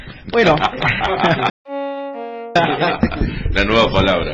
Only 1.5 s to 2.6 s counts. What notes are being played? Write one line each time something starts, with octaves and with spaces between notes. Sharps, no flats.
C#4
A#3